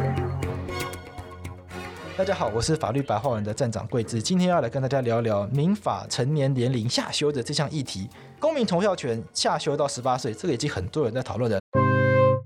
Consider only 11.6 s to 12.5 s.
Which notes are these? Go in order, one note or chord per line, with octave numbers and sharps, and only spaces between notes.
G#2 C3 C5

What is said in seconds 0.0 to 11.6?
大家好，我是法律白话文的站长贵智，今天要来跟大家聊聊民法成年年龄下修的这项议题。公民投票权下修到十八岁，这个已经很多人在讨论了。